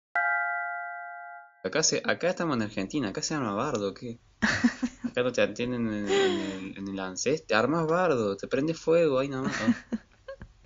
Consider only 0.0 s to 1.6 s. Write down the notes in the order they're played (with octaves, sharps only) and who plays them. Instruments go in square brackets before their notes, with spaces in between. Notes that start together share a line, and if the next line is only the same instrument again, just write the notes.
[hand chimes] F5 G#5 F6 G6 B6